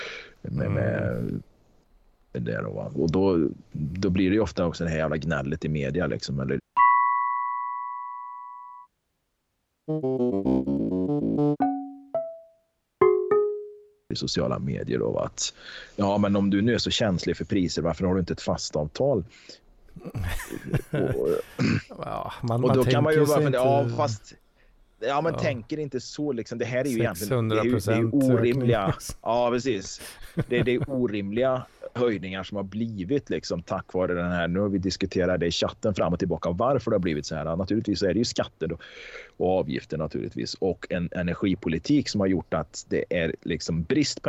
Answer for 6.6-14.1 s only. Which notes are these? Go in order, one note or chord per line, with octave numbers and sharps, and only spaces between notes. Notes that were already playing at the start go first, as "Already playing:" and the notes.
B5 C#6 B6
D#3
C3
B2
G2
C2
C#2
A1
F#2
D3
A1
D3
C#4 F#5
E5
F#4 G#4 C6 C7
G#4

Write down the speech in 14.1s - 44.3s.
i sociala medier. Då, va? att, ja, men om du nu är så känslig för priser, varför har du inte ett fast avtal? Och, Ja, man, och man då kan man ju bara fundera, inte- ja fast... Ja men Ja. tänker inte så liksom. Det här är ju egentligen... 600 Det är det är orimliga... ökning. Ja precis. Det, det är orimliga höjningar som har blivit liksom tack vare den här... Nu har vi diskuterat det i chatten fram och tillbaka varför det har blivit så här. Naturligtvis så är det ju skatter då, och avgifter naturligtvis och en energipolitik som har gjort att det är liksom brist på